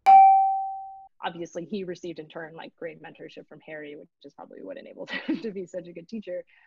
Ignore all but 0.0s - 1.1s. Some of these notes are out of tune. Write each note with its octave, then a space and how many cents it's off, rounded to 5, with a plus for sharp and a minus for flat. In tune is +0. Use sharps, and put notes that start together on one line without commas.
G5 -20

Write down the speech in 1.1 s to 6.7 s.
obviously he received in turn like great mentorship from Harry, which is probably what enabled him to be such a good teacher.